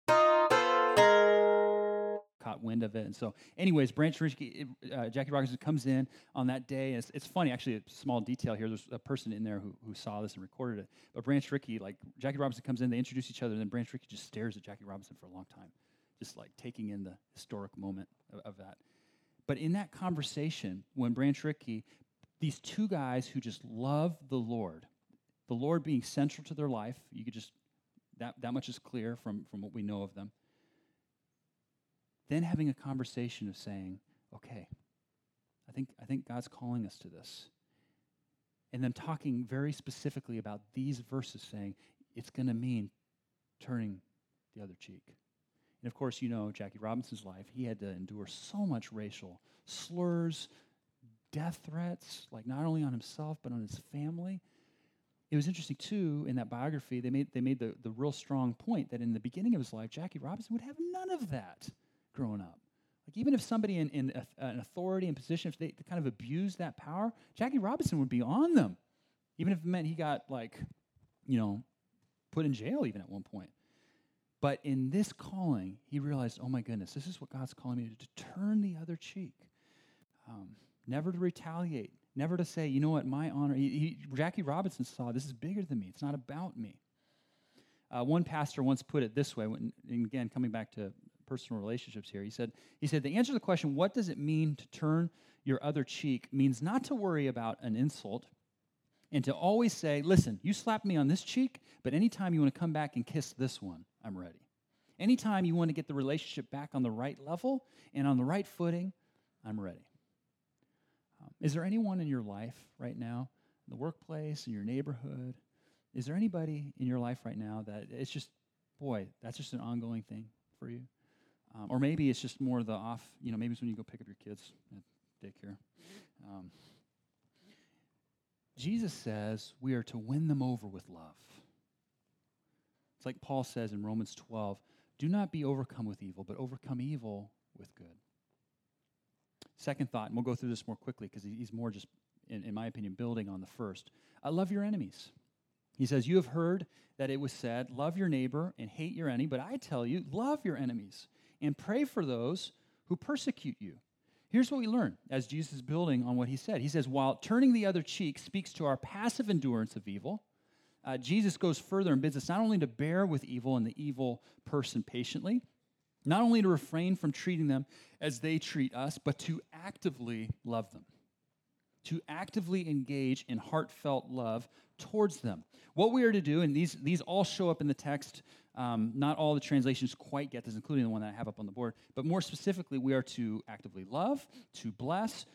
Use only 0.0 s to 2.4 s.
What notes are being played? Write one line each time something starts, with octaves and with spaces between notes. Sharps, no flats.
D#4 F4
B3 F4 A4 C5
G#3 A#4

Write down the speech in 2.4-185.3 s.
caught wind of it. And so, anyways, Branch Rickey, uh, Jackie Robinson comes in on that day. It's, it's, funny, actually, a small detail here. There's a person in there who, who saw this and recorded it. But Branch Rickey, like Jackie Robinson comes in, they introduce each other, and then Branch Rickey just stares at Jackie Robinson for a long time, just like taking in the historic moment of, of that. But in that conversation, when Branch Rickey, these two guys who just love the Lord, the Lord being central to their life, you could just, that, that much is clear from, from what we know of them. Then having a conversation of saying, okay, I think, I think God's calling us to this. and them talking very specifically about these verses, saying it's going to mean turning the other cheek. And of course, you know Jackie Robinson's life. He had to endure so much racial slurs, death threats, like not only on himself, but on his family. It was interesting, too, in that biography, they made, they made the, the real strong point that in the beginning of his life, Jackie Robinson would have none of that growing up. Like, even if somebody in, in a, an authority and position, if they kind of abused that power, Jackie Robinson would be on them. Even if it meant he got, like, you know, put in jail even at one point. But in this calling, he realized, oh my goodness, this is what God's calling me to, to turn the other cheek. Um, never to retaliate, never to say, you know what, my honor. He, he, Jackie Robinson saw this is bigger than me, it's not about me. Uh, one pastor once put it this way, when, again, coming back to personal relationships here, he said, he said, the answer to the question, what does it mean to turn your other cheek, means not to worry about an insult and to always say, listen, you slapped me on this cheek, but anytime you want to come back and kiss this one, I'm ready. Anytime you want to get the relationship back on the right level and on the right footing, I'm ready. Um, is there anyone in your life right now, in the workplace, in your neighborhood? Is there anybody in your life right now that it's just, boy, that's just an ongoing thing for you? Um, or maybe it's just more the off, you know, maybe it's when you go pick up your kids at daycare. Um, Jesus says we are to win them over with love. It's like Paul says in Romans 12 do not be overcome with evil, but overcome evil with good. Second thought, and we'll go through this more quickly because he's more just, in, in, my opinion, building on the first. I love your enemies. He says, You have heard that it was said, Love your neighbor and hate your enemy, but I tell you, love your enemies and pray for those who persecute you. Here's what we learn as Jesus is building on what he said. He says, while turning the other cheek speaks to our passive endurance of evil, uh, Jesus goes further and bids us not only to bear with evil and the evil person patiently, not only to refrain from treating them as they treat us, but to actively love them to actively engage in heartfelt love towards them. What we are to do, and these, these all show up in the text, um, not all the translations quite get this, including the one that I have up on the board, but more specifically, we are to actively love, to bless,